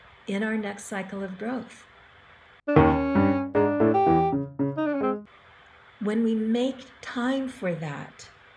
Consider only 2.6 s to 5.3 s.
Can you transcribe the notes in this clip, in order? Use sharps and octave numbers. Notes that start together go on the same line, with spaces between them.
D4
D#2 D#3 C#4
G2 G3
G#2 G#3 D4
A2 A3
G4
E2 E3
C#3
C#3
D#4
D4
C#4
G#3 C4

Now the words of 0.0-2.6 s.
in our next cycle of growth.